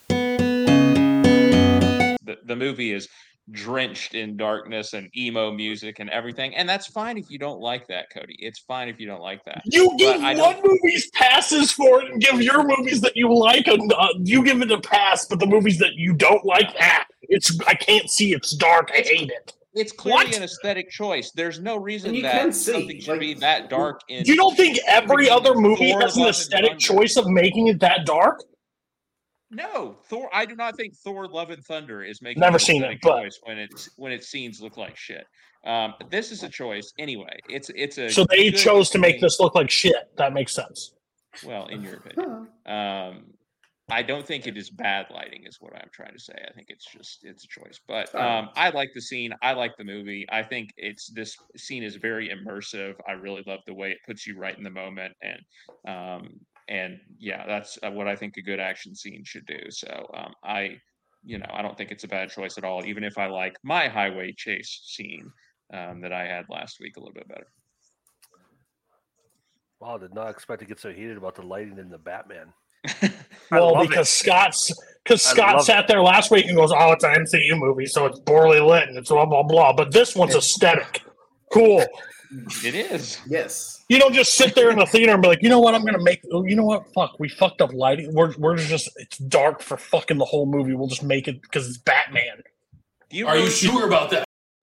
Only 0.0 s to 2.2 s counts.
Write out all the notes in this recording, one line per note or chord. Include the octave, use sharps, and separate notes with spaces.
B3
B3
C#3 D#5
C#3
B3
F#2 D#5
B3 D#5
F#5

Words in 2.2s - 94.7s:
The, the movie is drenched in darkness and emo music and everything. And that's fine if you don't like that, Cody. It's fine if you don't like that. You give But I one movies passes for it and give your movies that you like a, uh, you give it a pass, but the movies that you don't like, ah, it's I can't see. It's dark. I hate it. It's clearly What? an aesthetic choice. There's no reason you that can see, something should like- be that dark in You don't think every other movie has an aesthetic choice of making it that dark? No, Thor. I do not think Thor: Love and Thunder is making Never seen it, aesthetic but- choice when it's when its scenes look like shit. Um, this is a choice anyway. It's it's a So they good chose to make this look like shit. That makes sense. Well, in your opinion, um, I don't think it is bad lighting, is what I'm trying to say. I think it's just it's a choice. But um, I like the scene. I like the movie. I think it's this scene is very immersive. I really love the way it puts you right in the moment, and um, and yeah, that's uh, what I think a good action scene should do. So um, I, you know, I don't think it's a bad choice at all. Even if I like my highway chase scene um, that I had last week a little bit better. wow did not expect to get so heated about the lighting in the batman Well, love because Scott's because Scott love sat there last week and goes, "Oh, it's an MCU movie, so it's poorly lit and it's blah blah blah." But this one's aesthetic, cool. It is. Yes. You don't just sit there in the theater and be like, "You know what? I'm gonna make. oh, You know what? Fuck, we fucked up lighting. We're we're just it's dark for fucking the whole movie. We'll just make it because it's Batman." You Are you sure about that?